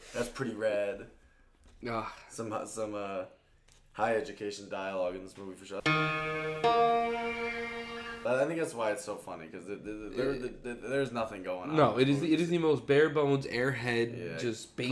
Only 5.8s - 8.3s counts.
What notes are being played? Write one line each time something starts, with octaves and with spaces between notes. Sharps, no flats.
D#3
A#3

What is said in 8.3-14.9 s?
I think that's why it's so funny because there, there, there, there's nothing going on. no, it is the, it is the most bare bones, airhead, Yeah, just basic.